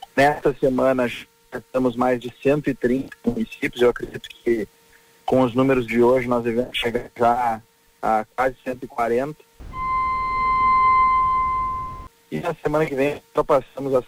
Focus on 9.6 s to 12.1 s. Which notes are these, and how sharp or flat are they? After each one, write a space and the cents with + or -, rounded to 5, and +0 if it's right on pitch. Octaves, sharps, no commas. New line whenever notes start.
C6 -15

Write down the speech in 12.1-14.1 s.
E na semana que vem ultrapassamos